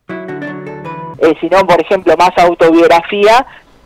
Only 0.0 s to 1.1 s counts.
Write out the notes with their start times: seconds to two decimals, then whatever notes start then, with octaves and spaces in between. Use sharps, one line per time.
0.09 F#3 E4
0.28 D3 F#4
0.42 D4
0.47 F#3
0.67 D2 A4
0.85 E3 B4